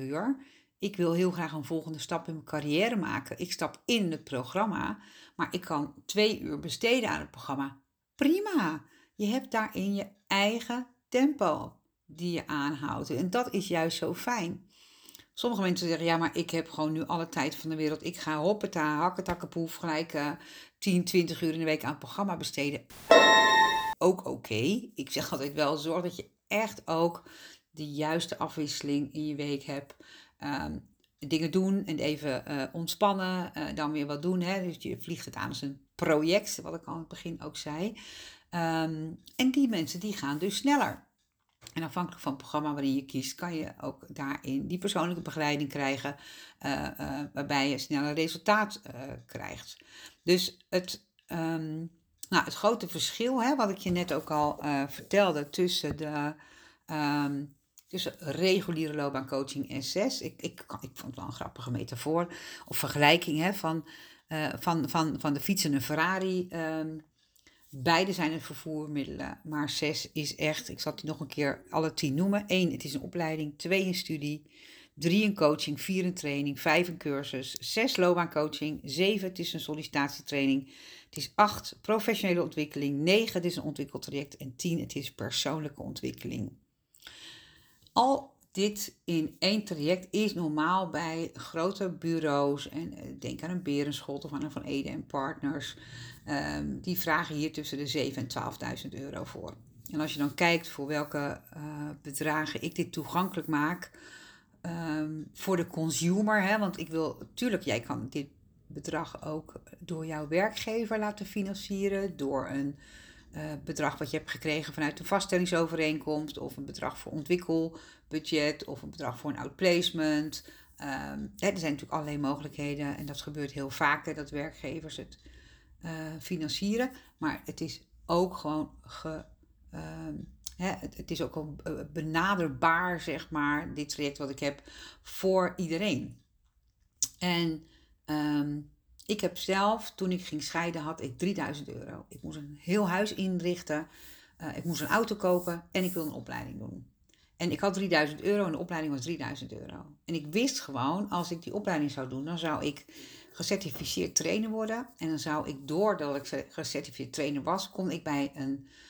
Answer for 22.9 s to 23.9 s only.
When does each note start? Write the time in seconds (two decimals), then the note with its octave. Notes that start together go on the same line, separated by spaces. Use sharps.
23.11 E5 A5 C6 A#6